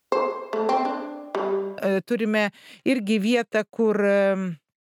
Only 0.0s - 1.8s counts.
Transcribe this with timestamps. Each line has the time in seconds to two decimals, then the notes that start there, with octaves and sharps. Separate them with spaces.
0.12 C5
0.53 A3
0.69 C4
0.85 D4
1.35 G3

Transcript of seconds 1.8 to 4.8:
e, turime irgi vietą, kur, e,